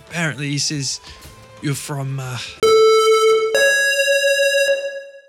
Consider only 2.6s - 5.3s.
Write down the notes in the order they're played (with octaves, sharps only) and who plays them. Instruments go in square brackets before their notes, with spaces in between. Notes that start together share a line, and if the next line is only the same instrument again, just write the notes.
[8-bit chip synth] A4
C#5